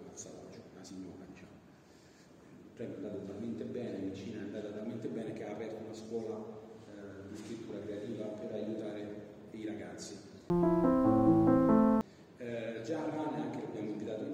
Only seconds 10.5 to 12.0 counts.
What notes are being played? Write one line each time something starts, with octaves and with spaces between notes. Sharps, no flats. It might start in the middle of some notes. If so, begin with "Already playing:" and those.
Already playing: F3
E4
C4
A2
E3
C4
A3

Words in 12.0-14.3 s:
Eh, Gian Van, anche l'abbiamo invitato in